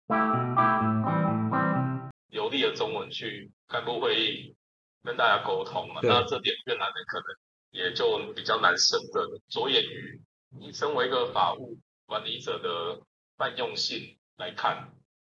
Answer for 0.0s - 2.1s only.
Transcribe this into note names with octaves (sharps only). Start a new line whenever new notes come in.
A3 E4 G4
B2
A3 E4 G4
A2
E3 G3 C4
A2
E3 G3 C4
C3